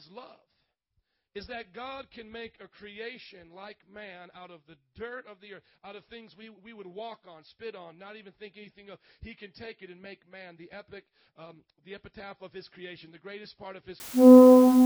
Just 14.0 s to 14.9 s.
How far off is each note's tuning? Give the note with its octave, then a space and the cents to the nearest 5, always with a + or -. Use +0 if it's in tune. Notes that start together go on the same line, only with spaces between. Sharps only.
B3 +45